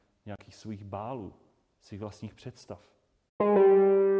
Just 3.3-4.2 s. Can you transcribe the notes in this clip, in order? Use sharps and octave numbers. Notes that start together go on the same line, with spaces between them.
G#3
G3